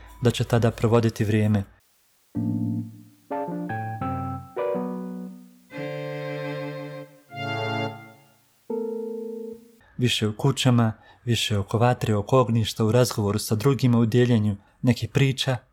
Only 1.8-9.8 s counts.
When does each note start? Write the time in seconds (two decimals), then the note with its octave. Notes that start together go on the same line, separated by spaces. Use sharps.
2.35 A2 F3 A3 A#3 C#4 D4
3.31 C#4 G#4 D5 F5 A5
3.48 F3 D4
3.69 A2 G5 G#6
4.01 F#2 C3 C4 G5 E6
4.57 F#4 A#4 B4 D5
4.75 F#3 B3
5.72 D3 C5
7.31 A2 C#3 F5
8.70 A3 B3 A4 A#4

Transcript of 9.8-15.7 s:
više u kućama, više oko vatre, oko ognjišta, u razgovoru sa drugima, u dijeljenju nekih priča